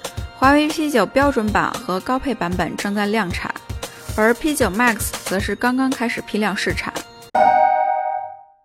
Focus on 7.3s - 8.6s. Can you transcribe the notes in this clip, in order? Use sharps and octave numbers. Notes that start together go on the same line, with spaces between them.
D#5 F#5 G5 A#5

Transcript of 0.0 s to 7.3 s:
华为 P9 标准版和高配版本正在量产，而 P9 Max 则是刚刚开始批量试产。